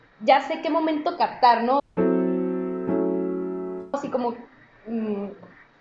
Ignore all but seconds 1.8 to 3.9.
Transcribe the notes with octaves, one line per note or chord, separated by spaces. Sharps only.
F#3 C4 E4 A4
F#3 A3 C#4 E4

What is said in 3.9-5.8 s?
Así como, mm,